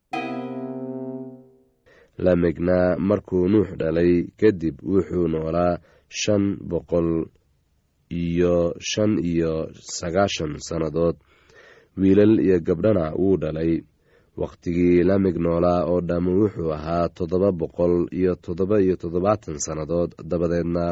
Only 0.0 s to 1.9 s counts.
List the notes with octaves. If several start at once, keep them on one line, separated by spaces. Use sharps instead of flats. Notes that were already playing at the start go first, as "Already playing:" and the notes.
C3 B3 E4 A#4 D#5 F5 F#5 G#5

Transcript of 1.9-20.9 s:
lamigna markuu nuux dhalay kadib wuxuu noolaa shan boqol iyo shan iyo sagaashan sannadood. Wiilal iyo gabdhana wuu dhalay. Wakhtigii lamig noolaa oo dhammu wuxuu ahaa toddoba boqol iyo toddoba iyo toddobaatan sannadood dabadeedna